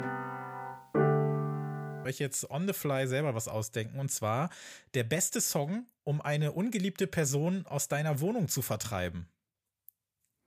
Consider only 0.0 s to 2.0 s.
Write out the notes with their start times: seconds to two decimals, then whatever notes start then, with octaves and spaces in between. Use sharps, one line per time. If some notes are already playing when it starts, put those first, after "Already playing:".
Already playing: C3 G3 B3
0.94 D3 A3 D4 G4